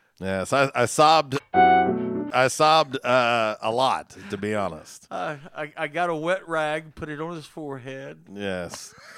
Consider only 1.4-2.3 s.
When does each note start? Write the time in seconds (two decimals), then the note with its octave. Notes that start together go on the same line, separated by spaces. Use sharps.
1.54 F#2 F#3 C4 E4 G4 F#5
1.85 B2 F#3 A3
2.15 D4